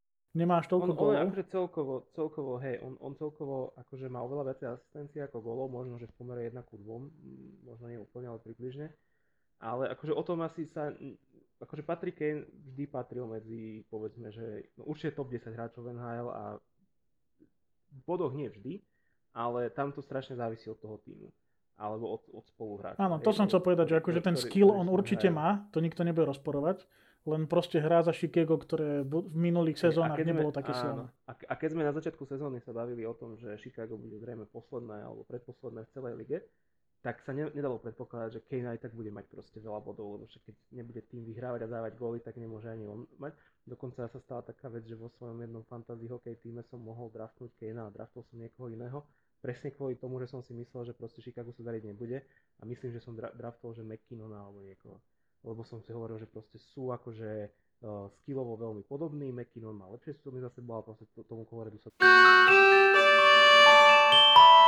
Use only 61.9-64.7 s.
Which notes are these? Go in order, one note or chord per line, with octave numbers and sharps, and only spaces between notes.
F#4 G6
E6
G4 E7
A6
D5 G6
C#6
C#6
A5
E7
G7
E5 B5